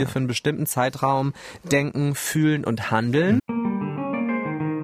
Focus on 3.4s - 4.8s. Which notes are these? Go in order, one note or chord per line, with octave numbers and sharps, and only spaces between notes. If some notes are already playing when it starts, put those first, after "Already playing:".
A#3
G3
D3
C#4
A#3 D5
G#3 C5
D#3
D#3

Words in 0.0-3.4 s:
wir für einen bestimmten Zeitraum denken, fühlen und handeln.